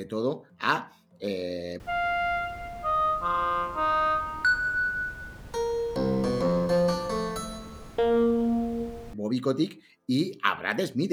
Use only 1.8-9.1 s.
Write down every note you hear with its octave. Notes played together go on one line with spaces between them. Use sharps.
F5
D#5
F3
D#4
F#6
A#4
C2
B2
F2
F3
D4
A3
E5
A#3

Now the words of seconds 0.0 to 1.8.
todo a eh,